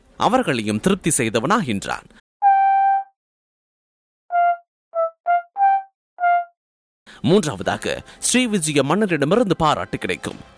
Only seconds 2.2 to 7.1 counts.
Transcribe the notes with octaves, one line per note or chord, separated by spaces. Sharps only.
G5
F5
E5
F5
G5
F5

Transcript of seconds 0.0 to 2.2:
அவர்களையும் திருப்தி செய்தவனாகின்றான்.